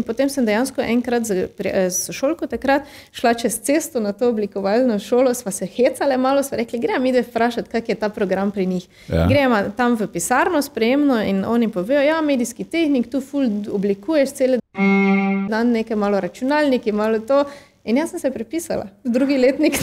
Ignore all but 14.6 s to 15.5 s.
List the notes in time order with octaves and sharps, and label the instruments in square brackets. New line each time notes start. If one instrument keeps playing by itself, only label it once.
[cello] G3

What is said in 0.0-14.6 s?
In potem sem dejansko enkrat z, pri- eh, šolko takrat šla čez cesto na to oblikovalno šolo, sva se hecale malo, sva rekli, gremo mi dve vprašati, kak je ta program pri njih. Ja. Gremo tam v pisarno sprejemno in oni povejo, ja, medijski tehnik, tu ful oblikuješ cel